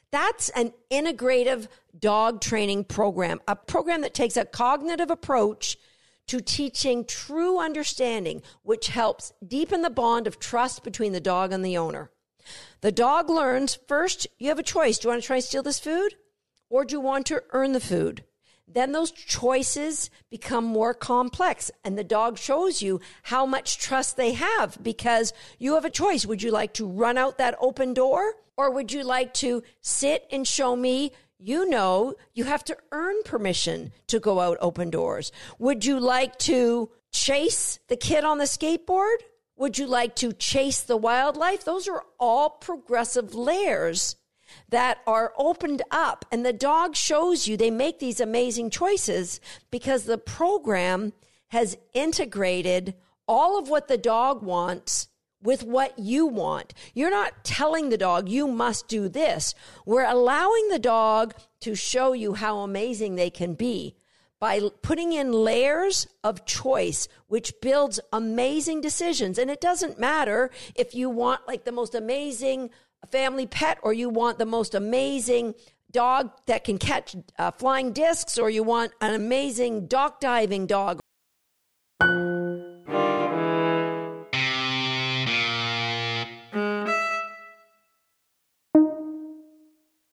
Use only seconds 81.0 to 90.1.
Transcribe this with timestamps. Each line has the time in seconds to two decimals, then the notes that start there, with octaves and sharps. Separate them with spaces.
82.01 F3 F#6
82.88 D3 D#3 G3 F4
83.29 E3 G#3
84.33 C3
85.27 A#2
86.53 G#3
86.87 E5
88.75 D#4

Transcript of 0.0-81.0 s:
That's an integrative dog training program, a program that takes a cognitive approach to teaching true understanding, which helps deepen the bond of trust between the dog and the owner. The dog learns first, you have a choice. Do you want to try and steal this food? Or do you want to earn the food? Then those choices become more complex and the dog shows you how much trust they have because you have a choice. Would you like to run out that open door or would you like to sit and show me you know you have to earn permission to go out open doors. Would you like to chase the kid on the skateboard? Would you like to chase the wildlife? Those are all progressive layers that are opened up and the dog shows you they make these amazing choices because the program has integrated all of what the dog wants with what you want. You're not telling the dog you must do this. We're allowing the dog to show you how amazing they can be by putting in layers of choice, which builds amazing decisions. And it doesn't matter if you want like the most amazing family pet or you want the most amazing dog that can catch uh, flying discs or you want an amazing dock diving dog